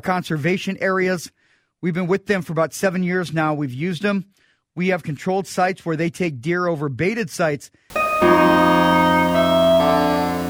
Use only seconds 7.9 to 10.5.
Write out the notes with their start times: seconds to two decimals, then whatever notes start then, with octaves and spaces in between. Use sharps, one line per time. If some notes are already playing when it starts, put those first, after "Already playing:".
7.96 D#5
8.22 F2 D#4
9.35 E5
9.80 D3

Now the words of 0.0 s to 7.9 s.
conservation areas. We've been with them for about seven years now. We've used them. We have controlled sites where they take deer over baited sites.